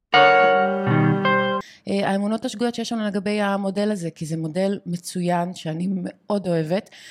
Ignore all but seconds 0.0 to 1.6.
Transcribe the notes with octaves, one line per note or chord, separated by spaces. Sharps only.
D3 A#4 C#5 F#5
G3
B2 D#3
C5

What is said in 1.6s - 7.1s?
אה, האמונות השגויות שיש לנו לגבי המודל הזה כי זה מודל מצוין שאני מאוד אוהבת